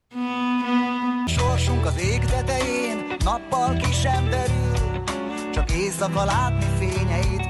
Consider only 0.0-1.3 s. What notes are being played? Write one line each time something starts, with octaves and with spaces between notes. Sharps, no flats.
B3
B3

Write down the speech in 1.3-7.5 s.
sorsunk az ég tetején, nappal ki sem derül, csak éjszaka látni fényeit,